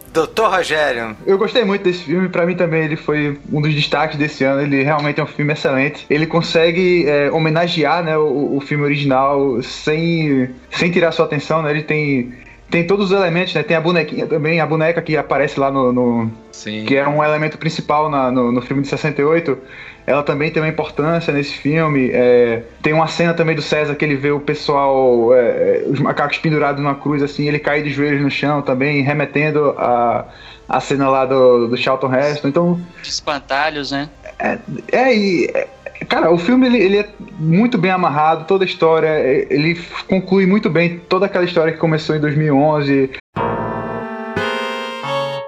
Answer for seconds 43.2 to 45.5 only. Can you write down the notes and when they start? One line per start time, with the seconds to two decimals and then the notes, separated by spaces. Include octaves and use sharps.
43.36 A#1 A2 D#3 A3 A#3 G4
44.36 B3 G#4 A#4 C5
45.03 C#3 A4 C#5 A#5